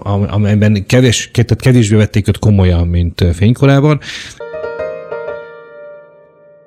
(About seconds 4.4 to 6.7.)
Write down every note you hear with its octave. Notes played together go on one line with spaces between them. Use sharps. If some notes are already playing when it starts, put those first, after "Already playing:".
Already playing: A#4 D5
D#5
A#4 D5
C5 D#5
A#4 D5
A#4 D5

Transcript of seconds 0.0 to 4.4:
amiben kevés, tehát kevésbé vették őt komolyan, mint fénykorában.